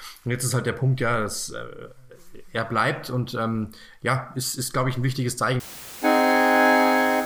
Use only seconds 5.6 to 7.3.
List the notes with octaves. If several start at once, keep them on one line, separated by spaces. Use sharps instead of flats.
C4 D#4 G#4 F#5 G#5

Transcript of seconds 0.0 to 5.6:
Und jetzt ist halt der Punkt, ja, dass äh, er bleibt und ähm, ja, ist, ist glaube ich, ein wichtiges Zeichen.